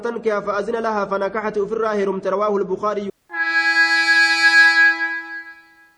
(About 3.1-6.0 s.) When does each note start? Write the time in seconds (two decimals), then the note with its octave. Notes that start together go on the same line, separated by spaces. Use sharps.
3.32 E4 G#5